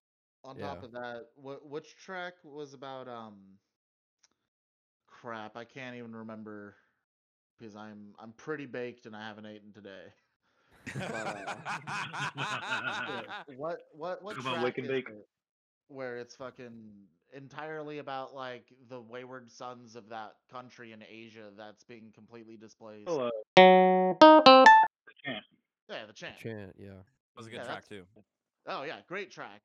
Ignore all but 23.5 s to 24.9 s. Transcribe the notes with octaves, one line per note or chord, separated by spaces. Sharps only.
F#3
D#4
C4
A5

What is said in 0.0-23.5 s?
on Yeah. top of that, what which track was about um crap, I can't even remember because I'm I'm pretty baked and I haven't eaten today. Yeah, what what what Talk about track Wake is Bake. it where it's fucking entirely about like the wayward sons of that country in Asia that's being completely displaced? Oh, uh,